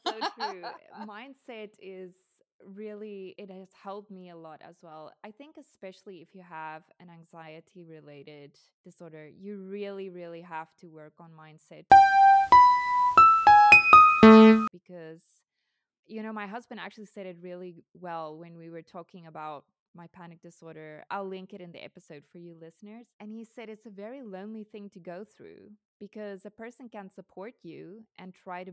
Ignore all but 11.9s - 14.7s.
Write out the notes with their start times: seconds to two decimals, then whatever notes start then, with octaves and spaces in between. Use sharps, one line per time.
11.92 G5
12.52 B5
13.17 E6
13.47 G#5
13.72 D#7
13.93 D#6
14.23 A3